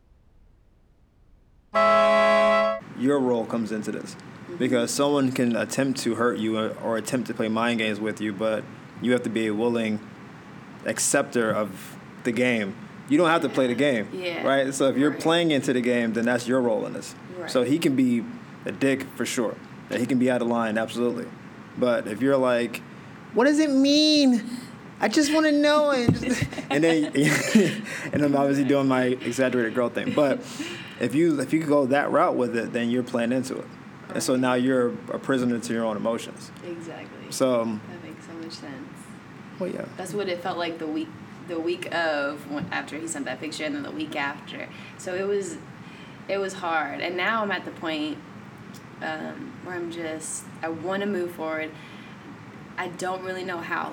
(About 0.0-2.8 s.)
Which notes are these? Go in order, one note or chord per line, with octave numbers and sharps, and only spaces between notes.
G#3 C#5 E5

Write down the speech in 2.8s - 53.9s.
your role comes into this. Mm-hmm. Because someone can attempt to hurt you or, or attempt to play mind games with you, but you have to be a willing acceptor of the game. You don't have to play the game, yeah. right? So if you're right. playing into the game, then that's your role in this. Right. So he can be a dick for sure. He can be out of line, absolutely. But if you're like, what does it mean? I just want to know, and, and then and I'm obviously doing my exaggerated girl thing. But if you if you go that route with it, then you're playing into it, and so now you're a prisoner to your own emotions. Exactly. So, um, that makes so much sense. well, yeah, That's what it felt like the week, the week of when, after he sent that picture, and then the week after. So it was, it was hard. And now I'm at the point um, where I'm just, I want to move forward. I don't really know how.